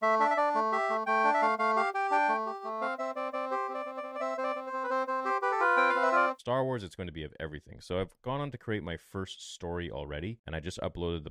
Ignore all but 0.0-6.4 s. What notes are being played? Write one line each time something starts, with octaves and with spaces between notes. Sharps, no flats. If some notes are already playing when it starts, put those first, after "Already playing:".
A3 E5
D4 E5
E5
D4 D5
A3
G4 E5
A3
A3 G5
D4
E5
A3 F5
A3 F5
G4 F5
G4 G5
D4 G5
A3
G4
A3
C4 F5
C4 E5
C4 D5
C4 D5
G4 C5
C4
D5
C4
D5
C4
D5
C4 E5
C4 C5
D5
C4
C5
C4
B4
C4 C5
C4 C5
G4 C5
G4 B4
A4
F4 B4
C4 G5
F5
C4
E5
F4 D5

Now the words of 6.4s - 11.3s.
Star Wars. It's going to be of everything. So I've gone on to create my first story already, and I just uploaded the